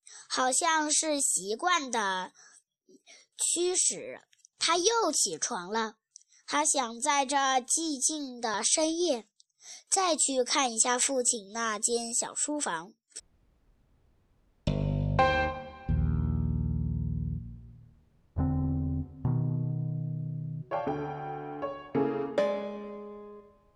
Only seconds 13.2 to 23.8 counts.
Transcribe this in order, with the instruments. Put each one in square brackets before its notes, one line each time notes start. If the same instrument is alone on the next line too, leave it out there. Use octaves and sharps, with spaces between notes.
[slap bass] G1
[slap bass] D#2 [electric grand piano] C5 G5
[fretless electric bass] A#1 D#2
[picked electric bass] E1 E2 D3 C4
B2 D#3
[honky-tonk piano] C#5 D5 F5 G5 A5 D6
D2 D3 G5
C#5
C#3 A3 A#3 E4 G#4
[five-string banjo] G#3 D5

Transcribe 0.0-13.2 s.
好像是习惯的驱使，他又起床了。他想在这寂静的深夜，再去看一下父亲那间小书房，